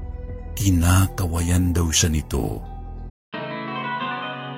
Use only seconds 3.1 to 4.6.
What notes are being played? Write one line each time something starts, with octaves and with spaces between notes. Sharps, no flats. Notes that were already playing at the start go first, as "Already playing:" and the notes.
C#3 E3 A3 D#4
E4
F#4
C5
B4
C#3 F#3 B3 C5
D5
D#5
D5